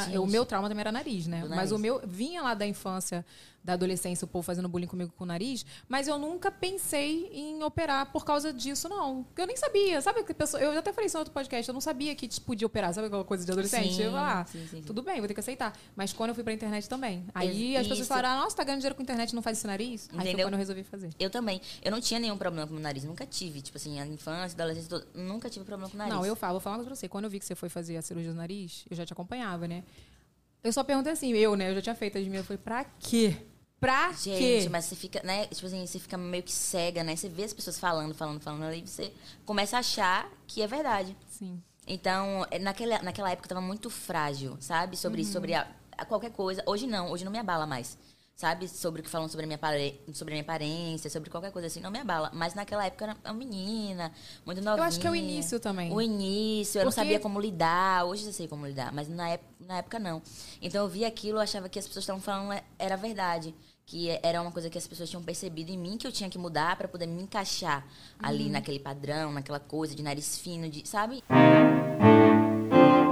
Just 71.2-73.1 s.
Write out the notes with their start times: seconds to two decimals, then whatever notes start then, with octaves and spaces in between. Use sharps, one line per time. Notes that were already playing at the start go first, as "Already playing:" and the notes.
71.31 C3 D#3 A#3 D#4
72.00 A2 A3 D4
72.71 D3 F3 C4